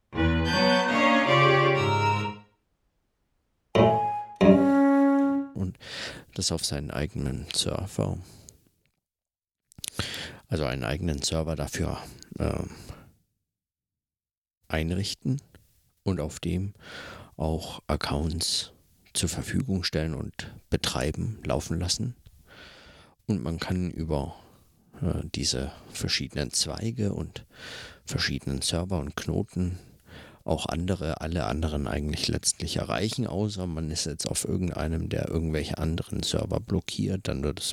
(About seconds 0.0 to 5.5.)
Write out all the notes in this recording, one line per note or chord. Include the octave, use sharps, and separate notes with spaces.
E2 B4
F#3 B3 B4 A5 G6
A#3 C#4 D4 C#5 D#5 F5
C#3 F4 G4 C#5 D5
G#2 A#4 E6
A2 G#5
G2 C#4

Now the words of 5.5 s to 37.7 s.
und das auf seinen eigenen Server, also einen eigenen Server dafür ähm, einrichten und auf dem auch Accounts zur Verfügung stellen und betreiben, laufen lassen. Und man kann über äh, diese verschiedenen Zweige und verschiedenen Server und Knoten auch andere, alle anderen eigentlich letztlich erreichen, außer man ist jetzt auf irgendeinem, der irgendwelche anderen Server blockiert, dann wird es